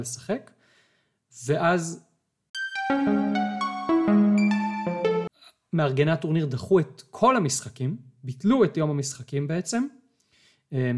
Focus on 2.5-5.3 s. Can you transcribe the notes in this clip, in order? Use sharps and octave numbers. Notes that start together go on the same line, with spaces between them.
G6
G5
C#4
G#3
F#5
C#6
E4
G#3
D7
A5
F3
A4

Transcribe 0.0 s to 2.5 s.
לשחק. ואז